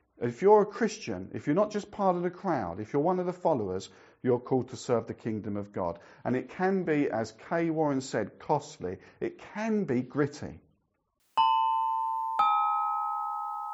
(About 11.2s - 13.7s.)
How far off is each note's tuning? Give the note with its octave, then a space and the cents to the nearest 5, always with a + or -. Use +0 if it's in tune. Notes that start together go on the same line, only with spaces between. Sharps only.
A5 +35 C6 -30
G#5 +0 D#6 +45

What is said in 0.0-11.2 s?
if you're a Christian, if you're not just part of the crowd, if you're one of the followers, you're called to serve the kingdom of God. And it can be, as Kay Warren said, costly. It can be gritty.